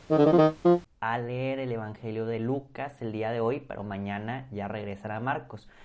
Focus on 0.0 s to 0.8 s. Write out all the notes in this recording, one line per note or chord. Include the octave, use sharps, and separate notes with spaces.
D#3
D3
D#3
F3
D#3
F3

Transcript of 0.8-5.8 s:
a leer el Evangelio de Lucas el día de hoy, pero mañana ya regresará Marcos.